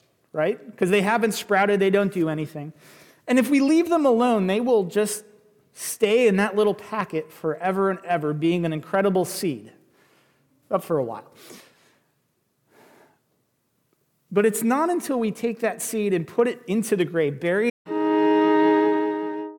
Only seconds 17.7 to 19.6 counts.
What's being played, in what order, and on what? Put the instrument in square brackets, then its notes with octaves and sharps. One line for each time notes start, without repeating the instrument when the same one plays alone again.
[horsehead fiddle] D#4 G#4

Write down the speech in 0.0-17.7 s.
right? Because they haven't sprouted, they don't do anything. And if we leave them alone, they will just stay in that little packet forever and ever, being an incredible seed, up for a while. But it's not until we take that seed and put it into the grave, bury